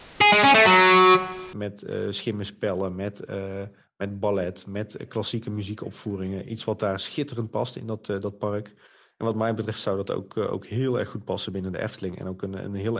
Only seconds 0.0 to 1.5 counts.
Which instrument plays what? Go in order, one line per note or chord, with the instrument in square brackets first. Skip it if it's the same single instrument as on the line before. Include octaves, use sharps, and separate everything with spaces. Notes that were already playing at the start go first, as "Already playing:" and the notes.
[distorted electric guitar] G#4
G#3
C#4
A3
F#3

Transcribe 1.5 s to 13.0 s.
met schimmenspellen, met, met ballet, met klassieke muziekopvoeringen. Iets wat daar schitterend past in dat, dat park. En wat mij betreft zou dat ook, eh, ook heel erg goed passen binnen de Efteling. En ook een, een heel